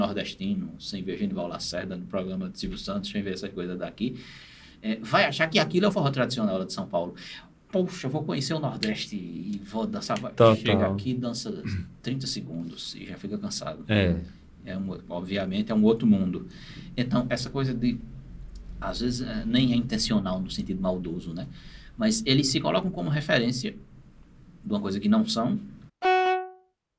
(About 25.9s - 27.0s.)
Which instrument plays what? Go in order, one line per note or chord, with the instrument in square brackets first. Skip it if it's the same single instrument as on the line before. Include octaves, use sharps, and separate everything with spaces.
[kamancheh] F#4